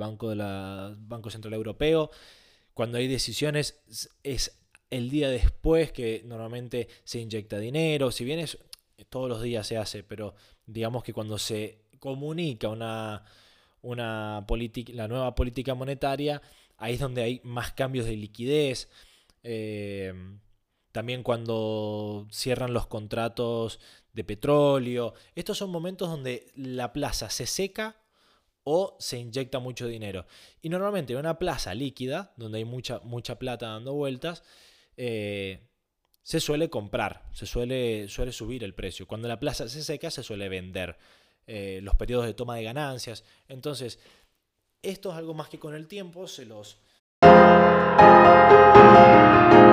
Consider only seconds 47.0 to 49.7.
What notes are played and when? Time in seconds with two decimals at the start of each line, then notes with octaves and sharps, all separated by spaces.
47.22 F1 F2 F3 G#3 C4 C5 F5
47.98 F1 F2 F3 G#3 C4 D#5 G#5
48.24 C5 F5
48.49 G#4 C5
48.74 C2 A#2 G#3 C4 G#4 C5
48.94 C5 F5
49.13 D#4
49.33 F4
49.51 A#2 G#3 C4 D#4 G#4